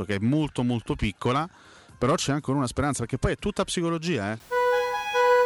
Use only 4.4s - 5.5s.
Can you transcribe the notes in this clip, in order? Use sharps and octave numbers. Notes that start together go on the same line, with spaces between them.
B4
G#5
G#5
B4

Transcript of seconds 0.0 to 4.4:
che è molto molto piccola però c'è ancora una speranza perché poi è tutta psicologia eh?